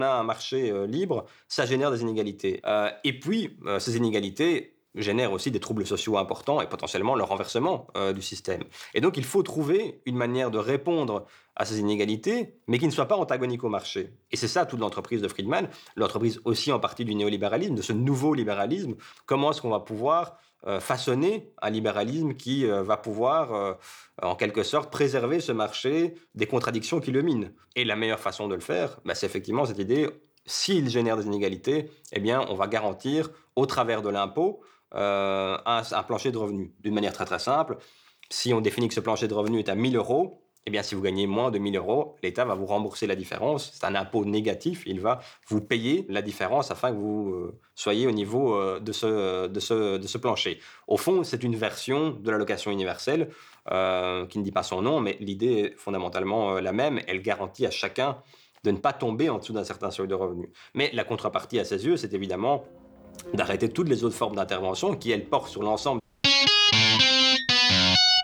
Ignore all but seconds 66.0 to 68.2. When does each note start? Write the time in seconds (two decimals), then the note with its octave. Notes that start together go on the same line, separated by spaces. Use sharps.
66.25 C#4
66.47 G#4
66.73 A2
67.00 C4
67.50 B3
67.70 F#2
67.95 F#5